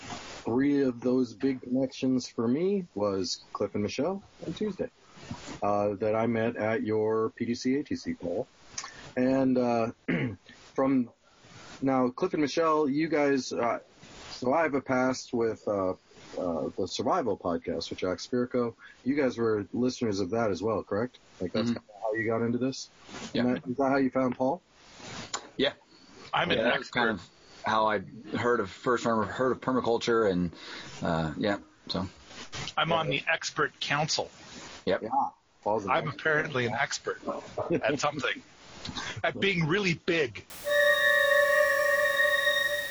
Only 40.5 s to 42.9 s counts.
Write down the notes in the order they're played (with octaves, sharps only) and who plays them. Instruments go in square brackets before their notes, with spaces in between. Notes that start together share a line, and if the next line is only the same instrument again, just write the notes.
[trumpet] C#5 [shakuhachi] D5 [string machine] A#6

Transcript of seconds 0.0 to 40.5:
three of those big connections for me was Cliff and Michelle on Tuesday, uh, that I met at your PDC ATC Paul. And, uh, from now, Cliff and Michelle, you guys, uh, so I have a past with, uh, uh, the Survival podcast with Jack Spirko. You guys were listeners of that as well, correct? Like that's Mhm. kind of how you got into this? Yeah. And that, is that how you found Paul? Yeah. I'm an yeah, that was expert. kind of how I heard of first heard of permaculture and uh, yeah. So I'm on the expert council. yep. Yeah. I'm apparently an expert at something. At being really big.